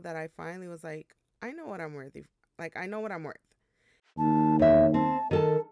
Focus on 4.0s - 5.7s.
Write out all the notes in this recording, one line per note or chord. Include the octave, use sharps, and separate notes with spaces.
D#2 A5
E2 C#5 E5
C4 A5
D#3 A4 A#4 A5